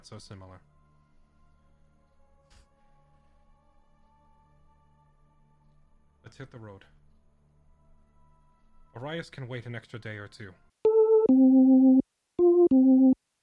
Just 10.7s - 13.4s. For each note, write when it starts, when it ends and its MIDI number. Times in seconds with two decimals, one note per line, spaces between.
10.85 11.26 69
11.29 12.00 60
12.39 12.66 65
12.71 13.13 60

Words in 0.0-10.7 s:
so similar. Let's hit the road. Arias can wait an extra day or two,